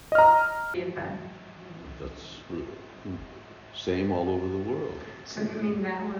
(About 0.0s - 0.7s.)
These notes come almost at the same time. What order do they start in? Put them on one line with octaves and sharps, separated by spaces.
D#5 F6 A#5